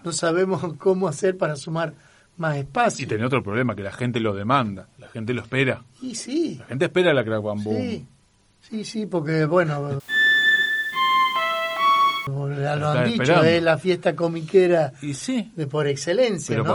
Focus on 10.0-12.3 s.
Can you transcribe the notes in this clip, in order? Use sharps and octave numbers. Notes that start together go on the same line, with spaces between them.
A6
C6
E5
C#6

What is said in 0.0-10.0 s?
No sabemos cómo hacer para sumar más espacio. Y tiene otro problema, que la gente lo demanda, la gente lo espera. Y sí, La gente espera la Crack Bam Boom. sí, sí, sí, porque bueno,